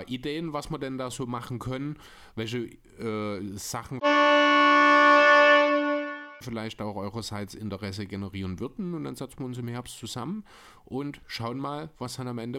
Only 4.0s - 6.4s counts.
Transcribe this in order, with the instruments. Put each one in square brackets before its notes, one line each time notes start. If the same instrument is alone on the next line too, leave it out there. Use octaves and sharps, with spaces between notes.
[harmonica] D4 C#6